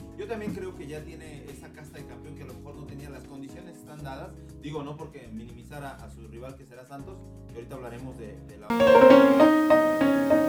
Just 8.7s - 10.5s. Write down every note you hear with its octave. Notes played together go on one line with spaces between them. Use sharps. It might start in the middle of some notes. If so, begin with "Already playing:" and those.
Already playing: A#3 A#4
C#5
C5
A#4
C4 C5
C#4 C#5
D#4 D#5
D#4 D#5
C#4 C#5
D#4 D#5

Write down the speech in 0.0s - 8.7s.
Yo también creo que ya tiene esa casta de campeón que a lo mejor no tenía las condiciones están dadas. Digo, no porque minimizara a su rival que será Santos, que ahorita hablaremos de, la